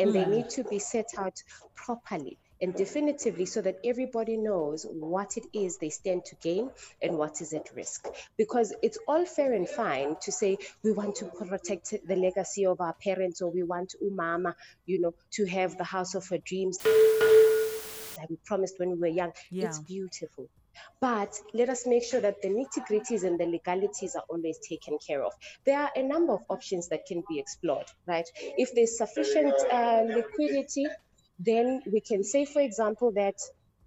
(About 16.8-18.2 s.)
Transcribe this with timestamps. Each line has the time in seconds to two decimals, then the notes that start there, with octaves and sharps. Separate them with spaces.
16.85 A4
17.21 A4